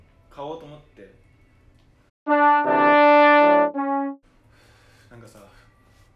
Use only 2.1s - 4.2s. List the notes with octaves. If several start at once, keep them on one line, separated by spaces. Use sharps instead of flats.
D4
D2 C3 E3 D4
A2 F#3
C#4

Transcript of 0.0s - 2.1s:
買おうと思って